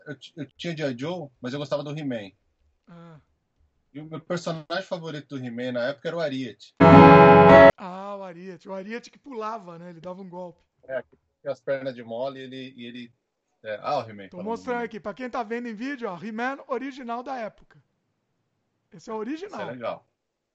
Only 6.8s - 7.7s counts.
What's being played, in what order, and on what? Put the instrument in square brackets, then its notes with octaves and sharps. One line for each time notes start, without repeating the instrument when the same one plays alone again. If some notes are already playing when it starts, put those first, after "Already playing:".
Already playing: [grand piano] F#2 C#3 E3
F#2 C#3 E3
F#3 C#4 E4